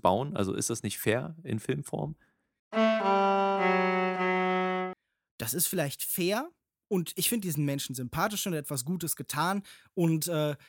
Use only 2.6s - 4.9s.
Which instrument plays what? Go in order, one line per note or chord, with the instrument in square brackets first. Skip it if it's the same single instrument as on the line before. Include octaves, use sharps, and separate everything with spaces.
[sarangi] A3
G3
F#3
F#3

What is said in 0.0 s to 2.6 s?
bauen? Also ist das nicht fair in Filmform?